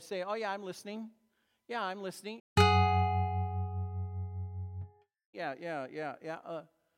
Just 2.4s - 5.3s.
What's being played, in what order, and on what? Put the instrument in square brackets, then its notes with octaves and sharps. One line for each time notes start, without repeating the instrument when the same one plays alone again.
[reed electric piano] F#2 [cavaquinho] G#4 F#5